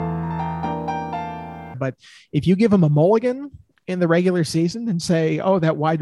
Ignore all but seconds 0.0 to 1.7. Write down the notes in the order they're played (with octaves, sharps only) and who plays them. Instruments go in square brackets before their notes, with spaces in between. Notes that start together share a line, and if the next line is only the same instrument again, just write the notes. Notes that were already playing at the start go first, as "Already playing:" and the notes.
Already playing: [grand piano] E2 E3 A3 E4 A4 [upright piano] F5 A5 A#5
[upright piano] A#5
A5
G5 A#5
[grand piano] E3 A#3 D4 [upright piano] G5 A#5
[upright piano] G5 A#5
F5 A5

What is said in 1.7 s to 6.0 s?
But if you give him a mulligan in the regular season and say, oh, that wide